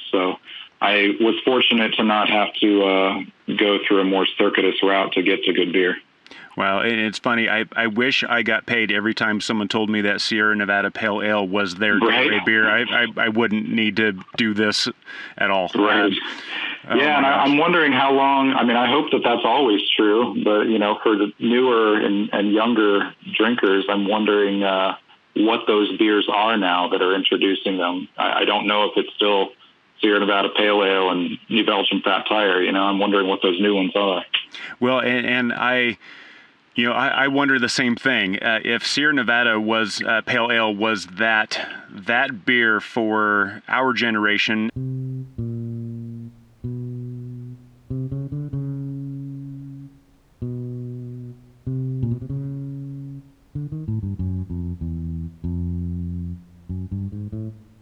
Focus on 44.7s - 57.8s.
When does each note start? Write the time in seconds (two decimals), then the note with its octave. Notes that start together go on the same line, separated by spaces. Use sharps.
44.76 C3
45.38 A#2
46.64 B2
47.90 C3
48.12 C#3
48.32 D3
48.53 C#3
50.42 B2
51.67 C3
52.03 A#2
52.11 B2
52.22 C3
52.30 C#3
53.55 D3
53.72 D#3
53.88 A2
54.03 G2
54.19 F#2
54.50 F2
54.81 E2
55.44 F2
56.69 F#2
56.92 G2
57.12 G#2
57.33 A2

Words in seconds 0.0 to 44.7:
So I was fortunate to not have to uh, go through a more circuitous route to get to good beer. Well, it's funny. I, I wish I got paid every time someone told me that Sierra Nevada Pale Ale was their right. gateway beer. I, I, I wouldn't need to do this at all. Right. Oh yeah, and I, am wondering how long. I mean, I hope that that's always true. But you know, for the newer and, and younger drinkers, I'm wondering uh, what those beers are now that are introducing them. I, I don't know if it's still Sierra Nevada Pale Ale and New Belgium Fat Tire. You know, I'm wondering what those new ones are. Well, and, and I you know, I, I wonder the same thing. Uh, if Sierra Nevada was uh, pale ale was that that beer for our generation